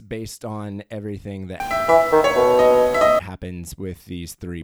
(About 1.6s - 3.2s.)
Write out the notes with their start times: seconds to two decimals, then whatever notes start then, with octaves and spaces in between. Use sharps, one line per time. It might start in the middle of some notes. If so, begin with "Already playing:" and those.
Already playing: G5
1.71 E5
1.88 E3 E5
2.12 D#3
2.24 C#5
2.36 B2
2.59 D#5
2.94 E5
3.01 D#5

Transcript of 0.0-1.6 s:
based on everything that